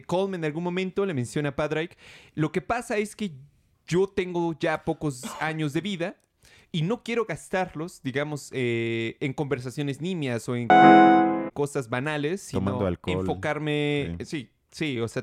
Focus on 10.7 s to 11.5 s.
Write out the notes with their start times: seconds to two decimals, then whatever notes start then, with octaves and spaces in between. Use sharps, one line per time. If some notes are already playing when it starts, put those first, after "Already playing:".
Already playing: E3 G#3 C4 E4 G#4 F#5
10.82 E3 G#3 C4 E4 G#4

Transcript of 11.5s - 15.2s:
cosas banales, sino enfocarme, sí, sí, o sea,